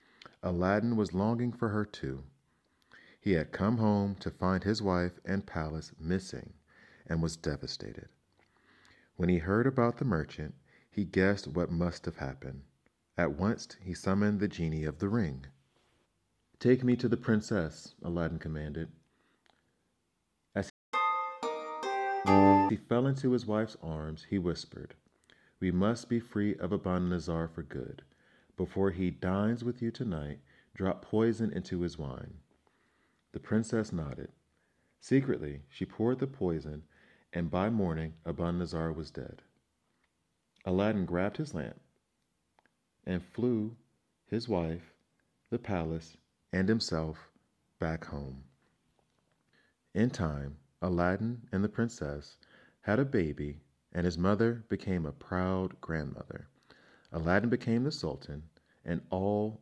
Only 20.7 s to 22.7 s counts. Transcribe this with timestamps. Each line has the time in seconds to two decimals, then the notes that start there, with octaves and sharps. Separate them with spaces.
20.93 C5 A5 D#6
21.43 D#4 A#4 D6
21.83 G4 C5
22.26 G2 G4 G#4 A5 D6